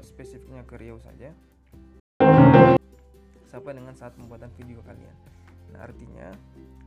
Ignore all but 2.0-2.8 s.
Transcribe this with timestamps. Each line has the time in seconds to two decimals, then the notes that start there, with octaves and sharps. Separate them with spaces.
2.20 D#3 C4
2.37 C3 C#4
2.54 F3 C4